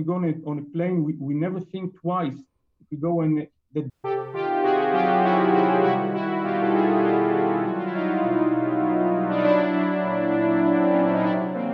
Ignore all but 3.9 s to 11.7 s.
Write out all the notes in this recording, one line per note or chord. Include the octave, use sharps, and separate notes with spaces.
C3 G4 A4
D#3 F4 G4
C3 F#4 G#4
F#3 F4 G4
C3 E4 F#4
D#3 E4 F#4
G3 E4 F#4
G3 E4 F#4
B2 F4 G4
A4
B2 F#4 G#4
G#4
G3 F4 G4
G3 E4 F#4
F#3 F#4
F4
E4
F#3 D#4 F4
B2
B2
F#3
F#3
D4
D#4
F#3 D4 E4
F#3
A#2
A#2
F#3
C4
F#3 C#4
D4
D#4
C3 D4 E4
E3 A#3 C4